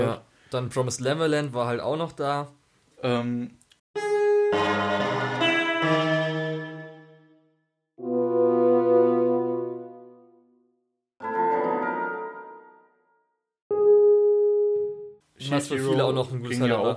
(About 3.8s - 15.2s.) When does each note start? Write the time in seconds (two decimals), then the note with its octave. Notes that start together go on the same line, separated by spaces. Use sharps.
3.96 G#4
4.52 G2
5.00 B2
5.41 E4
5.82 D#3
8.00 B2 B3 F4 F#4
11.20 C3 A3 E4
11.33 F3 A3
11.50 D3 E3 F#3 B3
11.64 D#4
11.82 A#4
13.71 G#4